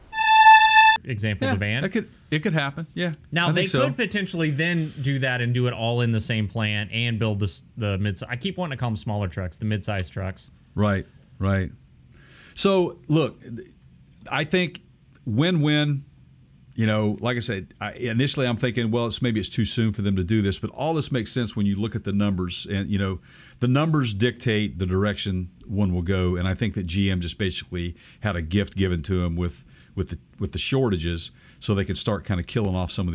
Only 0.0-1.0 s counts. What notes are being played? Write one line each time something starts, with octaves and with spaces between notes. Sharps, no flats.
A5